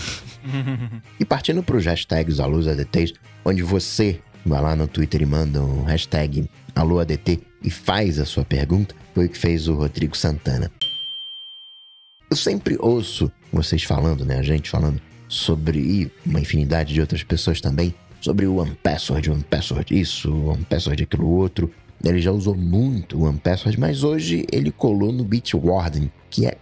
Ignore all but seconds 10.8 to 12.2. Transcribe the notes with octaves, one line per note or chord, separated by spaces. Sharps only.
G7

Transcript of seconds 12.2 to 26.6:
Eu sempre ouço vocês falando, né? A gente falando sobre e uma infinidade de outras pessoas também sobre o One Password, One Password isso, One Password aquilo outro. Ele já usou muito o One Password, mas hoje ele colou no Bitwarden, que é